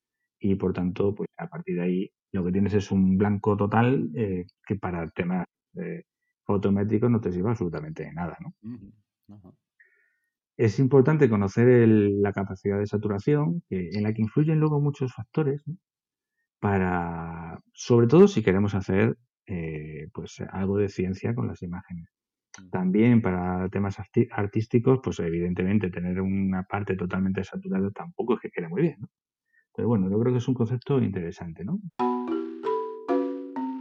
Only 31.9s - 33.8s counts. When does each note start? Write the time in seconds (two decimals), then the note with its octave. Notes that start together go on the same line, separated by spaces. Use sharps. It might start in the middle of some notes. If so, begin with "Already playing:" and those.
31.99 B3 F#4 F#5 B5
32.28 E4 G4
32.63 G4 A4 B5
33.08 C#4 F4 F#4 B4 F5
33.56 C4